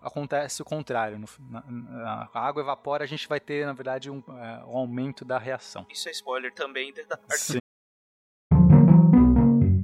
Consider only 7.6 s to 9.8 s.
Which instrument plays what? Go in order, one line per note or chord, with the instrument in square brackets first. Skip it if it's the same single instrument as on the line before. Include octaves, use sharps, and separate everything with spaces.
[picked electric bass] D#1 D2 G2 F3
D3 F3 F#3 A#3
E3 F#3
B1 B3
C#3 A#3
F#2